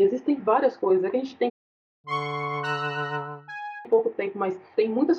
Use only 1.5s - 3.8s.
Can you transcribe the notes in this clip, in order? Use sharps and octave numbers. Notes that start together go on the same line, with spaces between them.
D3 C6 C#6
A#5 E6 F#6
G#5